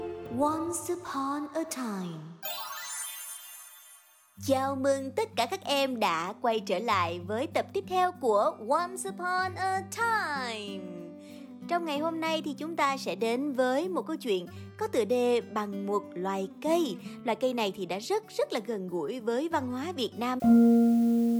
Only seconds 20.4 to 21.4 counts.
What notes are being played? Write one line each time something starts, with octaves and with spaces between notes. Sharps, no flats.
A#3 F5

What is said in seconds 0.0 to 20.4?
Once upon a time. Chào mừng tất cả các em đã quay trở lại với tập tiếp theo của Once Upon a Time. Trong ngày hôm nay thì chúng ta sẽ đến với một câu chuyện có tựa đề bằng một loài cây. Loài cây này thì đã rất rất là gần gũi với văn hóa Việt Nam